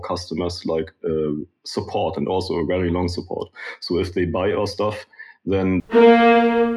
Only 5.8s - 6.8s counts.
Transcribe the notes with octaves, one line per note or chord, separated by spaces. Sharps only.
A#3